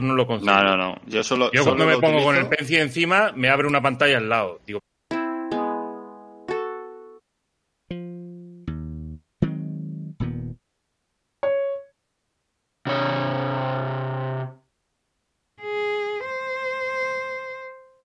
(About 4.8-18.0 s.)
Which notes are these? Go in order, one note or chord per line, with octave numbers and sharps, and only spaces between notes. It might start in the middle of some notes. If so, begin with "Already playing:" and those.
C4 E4
G#3 B3
F#4 A4
F3
D#2
D#3 F#3 G#3 C4
D#1 A#2 D#3 B3
C#5
C3 C#5
G#4
C5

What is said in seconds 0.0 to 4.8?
no lo consigo. No, no, no. Yo solo, Yo solo cuando me pongo con el Pencil encima, me abre una pantalla al lado. Digo,